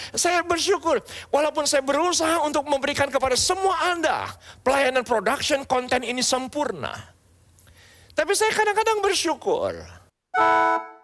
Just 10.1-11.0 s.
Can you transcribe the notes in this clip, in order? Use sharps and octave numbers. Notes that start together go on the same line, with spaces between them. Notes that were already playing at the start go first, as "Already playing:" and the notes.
E4 A4 F#5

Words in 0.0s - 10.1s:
Saya bersyukur walaupun saya berusaha untuk memberikan kepada semua Anda pelayanan production konten ini sempurna. Tapi saya kadang-kadang bersyukur